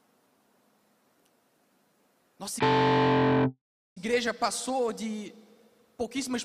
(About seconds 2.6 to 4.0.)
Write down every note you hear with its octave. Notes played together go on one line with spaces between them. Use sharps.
C3 A4